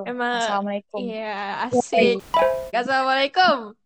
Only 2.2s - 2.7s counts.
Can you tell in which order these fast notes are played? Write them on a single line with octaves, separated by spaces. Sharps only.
B5 E5 G#5 C5